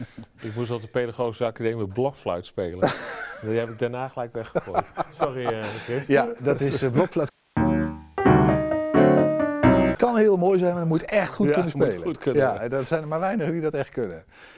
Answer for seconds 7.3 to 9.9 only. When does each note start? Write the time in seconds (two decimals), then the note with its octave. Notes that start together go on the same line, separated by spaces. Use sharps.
7.57 D#2 D#3 F#3
8.18 G4
8.25 D2 C3 D#3 G3 D4 F#4
8.49 D#4
8.71 D#4
8.94 D3 F#3 A3 C4 F#4
9.17 D#4
9.40 D4
9.63 C2 C3 F#3 D#4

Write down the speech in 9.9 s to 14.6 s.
kan heel mooi zijn, maar het moet echt goed Ja, kunnen moet spelen. goed kunnen, Ja, dat zijn er maar weinigen die dat echt kunnen.